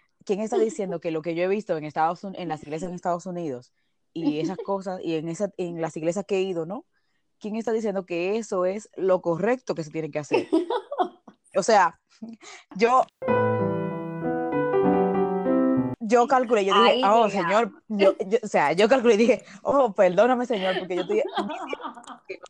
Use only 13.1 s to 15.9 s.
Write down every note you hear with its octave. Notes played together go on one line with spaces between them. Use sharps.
C5
A2 B4
E3 G3
E3
B3 E4
D3 B4
G4
F#3 B3 D4
G4
F#3 G4
C4 E4
B2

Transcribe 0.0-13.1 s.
quién está diciendo que lo que yo he visto en Estados en las iglesias en Estados Unidos y esas cosas, y en, esa, en las iglesias que he ido, ¿no? ¿Quién está diciendo que eso es lo correcto que se tiene que hacer? O sea, yo,